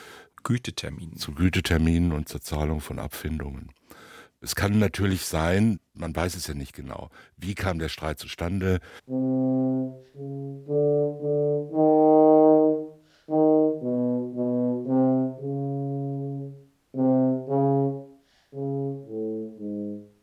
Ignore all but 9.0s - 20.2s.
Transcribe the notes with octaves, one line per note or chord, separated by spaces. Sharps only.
C3
C#3
D3
D3
D#3
D#3
B2
B2
C3
C#3
C3
C#3
C#3
A2
G#2